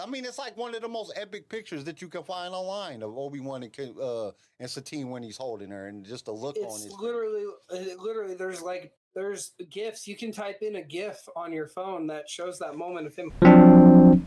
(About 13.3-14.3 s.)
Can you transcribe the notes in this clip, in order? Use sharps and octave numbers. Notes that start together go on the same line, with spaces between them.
F3 F#3 C4 D4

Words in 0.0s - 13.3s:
I mean, it's like one of the most epic pictures that you can find online of Obi Wan and uh, and Satine when he's holding her, and just the look on It's his. literally, uh, literally. There's like, there's gifs. You can type in a GIF on your phone that shows that moment of him